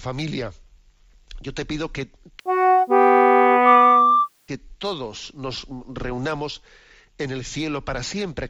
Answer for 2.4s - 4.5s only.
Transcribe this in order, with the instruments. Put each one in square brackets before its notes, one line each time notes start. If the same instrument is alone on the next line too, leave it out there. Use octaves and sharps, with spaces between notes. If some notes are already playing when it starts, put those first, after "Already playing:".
[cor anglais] F#4 [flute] F#5
[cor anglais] B3 [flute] G4
[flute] D6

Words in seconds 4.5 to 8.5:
todos nos reunamos en el cielo para siempre,